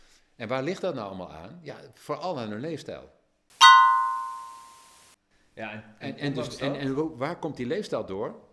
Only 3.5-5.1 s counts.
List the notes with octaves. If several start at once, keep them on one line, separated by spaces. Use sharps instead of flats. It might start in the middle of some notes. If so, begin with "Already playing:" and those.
A#5 C6 D#6 F#6 B6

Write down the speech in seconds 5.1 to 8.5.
Ja, en, En, en, dus, en, en wo- waar komt die leefstijl door?